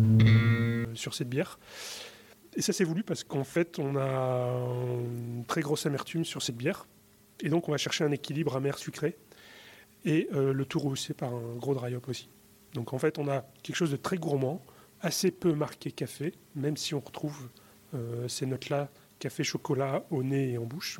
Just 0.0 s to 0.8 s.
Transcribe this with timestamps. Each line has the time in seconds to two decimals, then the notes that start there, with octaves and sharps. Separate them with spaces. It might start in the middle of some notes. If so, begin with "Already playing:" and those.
Already playing: A2
0.19 C3
0.26 A#2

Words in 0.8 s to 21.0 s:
sur cette bière. Et ça c'est voulu parce qu'en fait on a une très grosse amertume sur cette bière. Et donc on va chercher un équilibre amer-sucré. Et le tout rehaussé par un gros dry hop aussi. Donc en fait on a quelque chose de très gourmand assez peu marqué café, même si on retrouve euh, ces notes-là, café, chocolat au nez et en bouche,